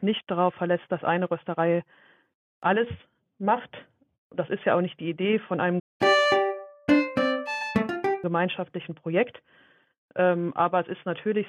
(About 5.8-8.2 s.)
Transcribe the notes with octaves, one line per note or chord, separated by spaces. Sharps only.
G4 D5
G4
D4 C5
C4 D5
A5
A3
F4
G4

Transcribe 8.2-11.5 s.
gemeinschaftlichen Projekt, ähm, aber es ist natürlich